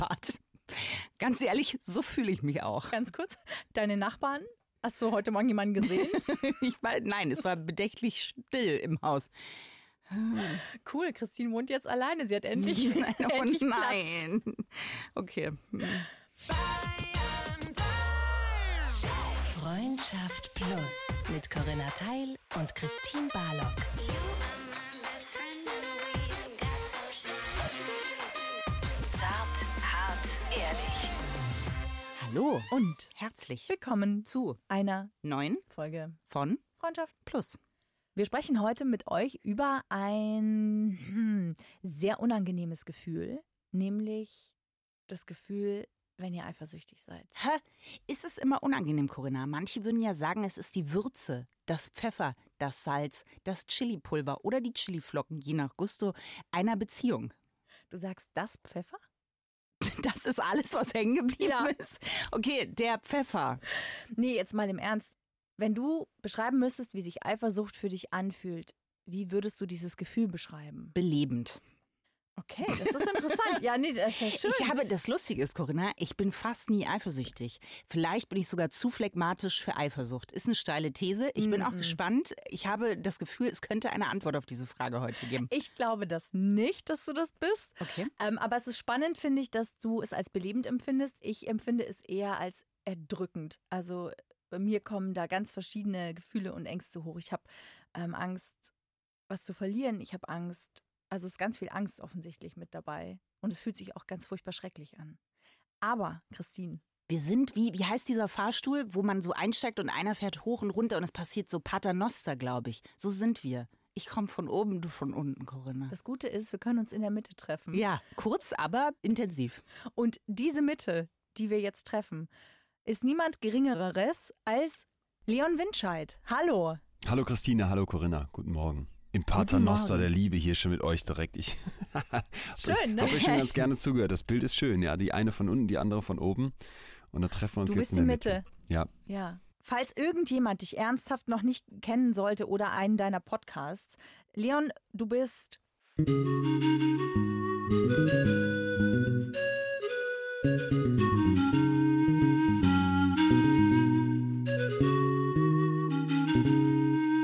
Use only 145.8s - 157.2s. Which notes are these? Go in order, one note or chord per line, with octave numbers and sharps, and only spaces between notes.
D#3
C#3 G#4
F#4
D#4
D#4
D#4
F#4
G#2
G#2 G#4
B2
B4
D#3
C#5
C#3
G#2 B4
G#2
B2
B2
C#5
G#4
B4
C#3 C#5
B4
C#3 G#4
B2
G#2 F#4
G#2 D#4
F#2
C#4
C#3 D#4
D#3
C#3
G#2
F#2 C#4
D#4
B2
C#3
G#2
B2
C#5
B4
G#4
C#3 F#4
D#3
C#4
C#4
D#4
B2
C#3 D#4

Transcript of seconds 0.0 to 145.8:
Bad. Ganz ehrlich, so fühle ich mich auch. Ganz kurz, deine Nachbarn, hast du heute Morgen jemanden gesehen? Ich war, nein, es war bedächtlich still im Haus. cool, Christine wohnt jetzt alleine. Sie hat endlich, Nein, oh endlich Platz. nein. Okay. Freundschaft Plus mit Corinna Teil und Christine Barlock. Zart, hart, ehrlich. Hallo Und herzlich willkommen zu einer neun Folge von Freundschaft. Plus. Wir sprechen heute mit euch über ein hm, sehr unangenehmes Gefühl, nämlich das Gefühl, wenn ihr eifersüchtig seid. Hä? Ist es immer unangenehm, Corinna? Manche würden ja sagen, es ist die Würze, das Pfeffer, das Salz, das Chilipulver oder die Chiliflocken, je nach Gusto einer Beziehung. Du sagst das Pfeffer? Das ist alles, was hängen geblieben Ja. ist. Okay, der Pfeffer. Nee, jetzt mal im Ernst. Wenn du beschreiben müsstest, wie sich Eifersucht für dich anfühlt, wie würdest du dieses Gefühl beschreiben? Belebend. Okay, das ist interessant. ja, nee, das ist ja schön. Ich habe, das Lustige ist, Corinna, ich bin fast nie eifersüchtig. Vielleicht bin ich sogar zu phlegmatisch für Eifersucht. Ist eine steile These. Ich bin auch gespannt. Ich habe das Gefühl, es könnte eine Antwort auf diese Frage heute geben. Ich glaube das nicht, dass du das bist. Okay. Ähm, aber es ist spannend, finde ich, dass du es als belebend empfindest. Ich empfinde es eher als erdrückend. Also bei mir kommen da ganz verschiedene Gefühle und Ängste hoch. Ich habe ähm, Angst, was zu verlieren. Ich habe Angst, also es ist ganz viel Angst offensichtlich mit dabei. Und es fühlt sich auch ganz furchtbar schrecklich an. Aber, Christine, Wir sind wie, wie heißt dieser Fahrstuhl, wo man so einsteigt und einer fährt hoch und runter und es passiert so Paternoster, glaube ich. So sind wir. Ich komme von oben, du von unten, Corinna. das Gute ist, wir können uns in der Mitte treffen. ja, kurz, aber intensiv. Und diese Mitte, die wir jetzt treffen, ist niemand Geringeres als Leon Windscheid. Hallo. Hallo Christine, hallo Corinna, guten Morgen. Im Paternoster der Liebe hier schon mit euch direkt. Ich Schön, ne? habe euch schon ganz gerne zugehört. Das Bild ist schön, ja. Die eine von unten, die andere von oben. Und da treffen wir uns Du jetzt bist in der die Mitte. Ja, Ja. Falls irgendjemand dich ernsthaft noch nicht kennen sollte oder einen deiner Podcasts, Leon, du bist